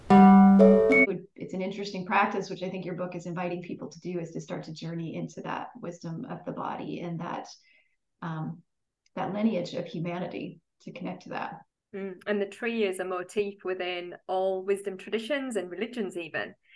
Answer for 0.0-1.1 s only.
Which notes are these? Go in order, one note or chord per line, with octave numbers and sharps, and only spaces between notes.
G3 F#5
A4 C#5 E5
C4 E5 C#7